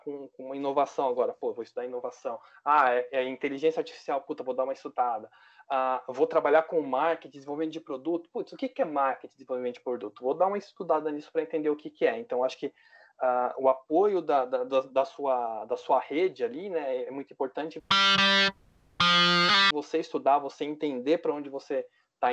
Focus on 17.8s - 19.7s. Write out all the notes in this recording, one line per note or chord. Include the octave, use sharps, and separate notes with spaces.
G3
G3
F3
G#3
G3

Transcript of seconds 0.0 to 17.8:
com, com uma inovação agora, pô, vou estudar inovação. Ah, é, é inteligência artificial, puta, vou dar uma estudada. Uh, vou trabalhar com marketing, desenvolvimento de produto. Putz, o que, que é marketing, desenvolvimento de produto? Vou dar uma estudada nisso para entender o que, que é. Então, acho que uh, o apoio da, da, da, sua, da sua rede ali, né, é muito importante